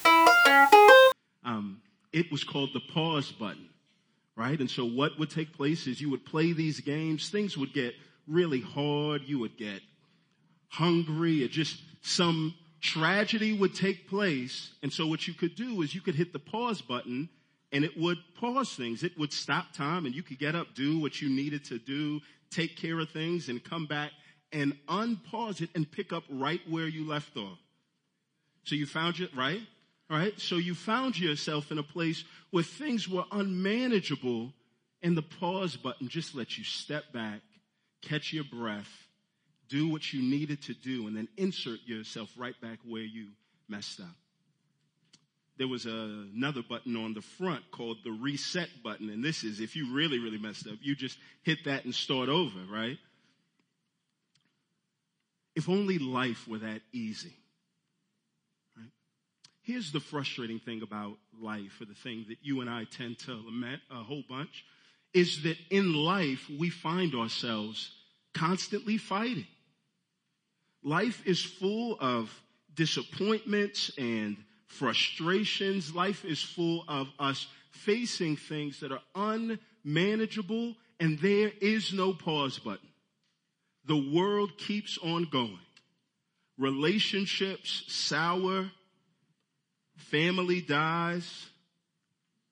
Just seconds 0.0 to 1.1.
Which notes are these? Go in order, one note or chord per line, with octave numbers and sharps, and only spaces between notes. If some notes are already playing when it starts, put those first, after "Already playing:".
E4
F5
C#4
G#4
C5